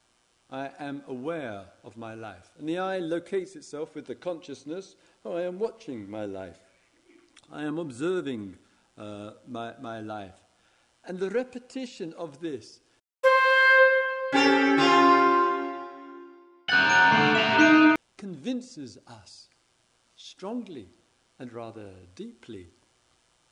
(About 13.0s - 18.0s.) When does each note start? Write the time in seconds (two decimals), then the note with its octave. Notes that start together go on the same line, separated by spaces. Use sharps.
13.24 C5
14.32 C#4 G4 A4
14.77 C#4 F4 G4
16.69 A#4 F#5 F#6 G6 A6
16.90 D7
17.12 A3 F#5 C7
17.35 E5 A#5 E7
17.58 D#4 F#6 C7 D7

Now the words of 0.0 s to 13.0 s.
I am aware of my life. And the eye locates itself with the consciousness, Oh, I am watching my life. I am observing uh, my, my life. And the repetition of this